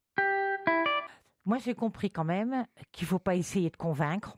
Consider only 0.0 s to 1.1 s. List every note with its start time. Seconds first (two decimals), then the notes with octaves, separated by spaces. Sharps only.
0.18 G4
0.67 E4
0.86 D5